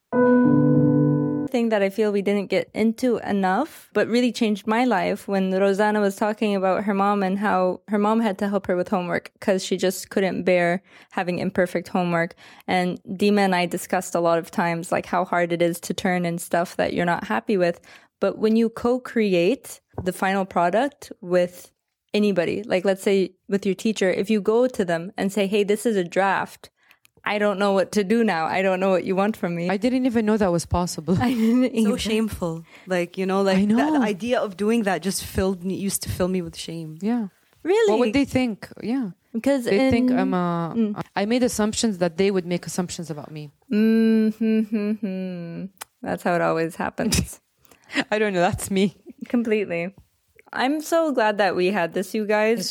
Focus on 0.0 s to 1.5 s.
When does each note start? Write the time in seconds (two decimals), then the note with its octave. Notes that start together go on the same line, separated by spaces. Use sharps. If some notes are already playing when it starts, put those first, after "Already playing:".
0.12 B3 B4
0.44 D3
0.75 D3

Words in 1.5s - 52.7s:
thing that I feel we didn't get into enough, but really changed my life when Rosanna was talking about her mom and how her mom had to help her with homework because she just couldn't bear having imperfect homework. And Dima and I discussed a lot of times like how hard it is to turn in stuff that you're not happy with. But when you co-create the final product with anybody, like let's say with your teacher, if you go to them and say, Hey, this is a draft. I don't know what to do now. I don't know what you want from me. I didn't even know that was possible. I didn't So shameful. Like, you know, like know. that idea of doing that just filled me, used to fill me with shame. yeah. Really? What would they think? Yeah. Because They think I'm a. I made assumptions that they would make assumptions about me. Mm-hmm. That's how it always happens. I don't know. That's me. Completely. I'm so glad that we had this, you guys. This,